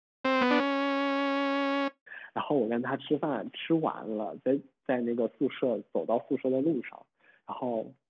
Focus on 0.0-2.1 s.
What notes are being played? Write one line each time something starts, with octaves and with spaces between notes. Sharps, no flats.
C4
B3
D4
C#4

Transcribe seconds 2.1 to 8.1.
然后我跟他吃饭吃完了，在在那个宿舍走到宿舍的路上。然后，